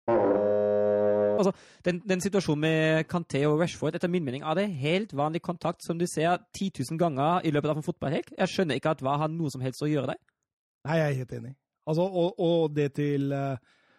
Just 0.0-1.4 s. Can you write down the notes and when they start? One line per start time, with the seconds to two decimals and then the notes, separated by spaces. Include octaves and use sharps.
0.08 A#2
0.15 G#2
0.23 G2
0.30 G#2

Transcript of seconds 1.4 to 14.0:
Altså, den, den, situasjonen med Canté og Rashford, etter min mening, er det helt vanlig kontakt som du ser 10 000 ganger i løpet av en fotballhelg. Jeg skjønner ikke at hva har noe som helst å gjøre der. Nei, jeg er helt enig. Altså, og, og det til uh,